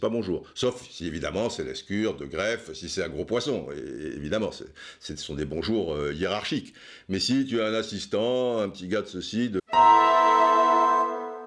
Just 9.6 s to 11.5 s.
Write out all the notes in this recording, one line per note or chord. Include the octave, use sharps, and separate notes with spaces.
B3 E4 A4 C5 E5 A#5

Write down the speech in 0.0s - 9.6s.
pas bonjour. Sauf si évidemment c'est l'escure, de greffe, si c'est un gros poisson. Et, évidemment, ce sont des bonjours euh, hiérarchiques. Mais si tu as un assistant, un petit gars de ceci, de